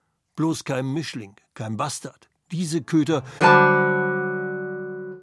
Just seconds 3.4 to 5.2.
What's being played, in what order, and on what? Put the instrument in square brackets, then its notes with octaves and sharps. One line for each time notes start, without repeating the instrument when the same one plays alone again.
[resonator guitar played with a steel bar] D3 F#3 G3 C5 E5 A5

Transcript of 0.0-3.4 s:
Bloß kein Mischling, kein Bastard, diese Köter